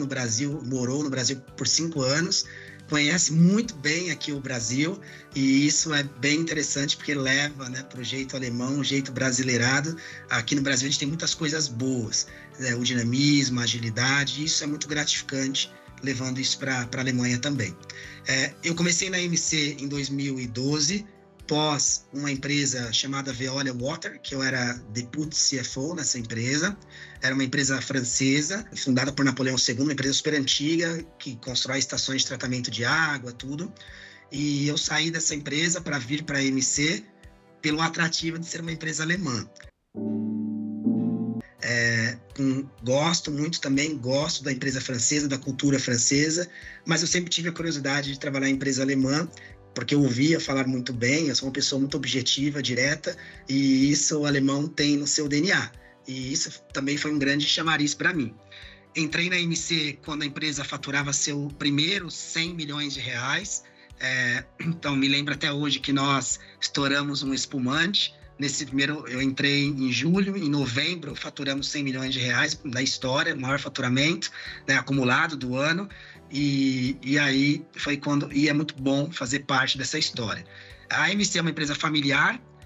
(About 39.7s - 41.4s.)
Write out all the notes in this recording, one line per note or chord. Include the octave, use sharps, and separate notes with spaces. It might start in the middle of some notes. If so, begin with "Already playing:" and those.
A2 G3 D4
A#2 F3 A3 C4